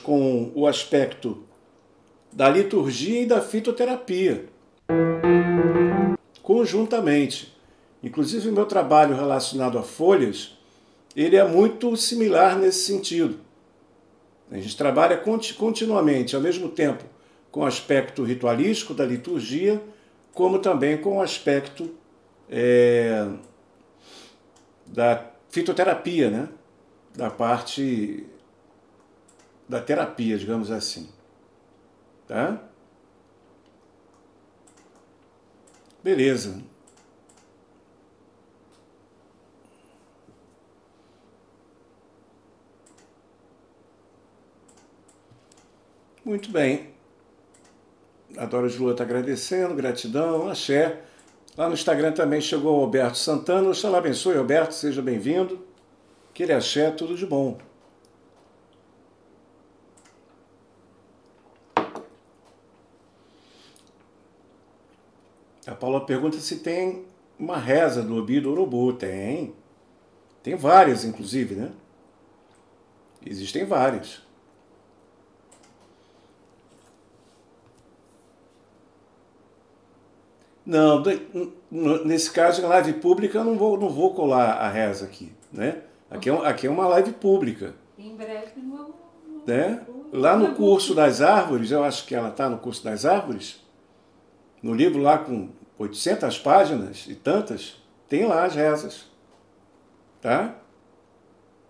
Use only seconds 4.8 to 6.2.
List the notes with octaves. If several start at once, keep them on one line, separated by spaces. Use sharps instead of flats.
E3
F3
E3
F3
G3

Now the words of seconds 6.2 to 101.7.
conjuntamente. Inclusive, o meu trabalho relacionado a folhas, ele é muito similar nesse sentido. A gente trabalha continuamente, ao mesmo tempo, com o aspecto ritualístico da liturgia, como também com o aspecto é, da fitoterapia, né? da parte da terapia, digamos assim. Tá? Beleza. Muito bem. A Dora de Lua está agradecendo, gratidão, axé. Lá no Instagram também chegou o Alberto Santana. Oxalá abençoe, Alberto, seja bem-vindo. Que ele axé, tudo de bom. A Paula pergunta se tem uma reza do Obi do Urubu. Tem. Tem várias, inclusive, né? Existem várias. Não, nesse caso, em live pública, eu não vou, não vou colar a reza aqui. Né? Aqui, é, aqui é uma live pública. Em breve, no, né? Lá no curso das árvores, eu acho que ela está no curso das árvores, no livro lá com 800 páginas e tantas, tem lá as rezas. Tá?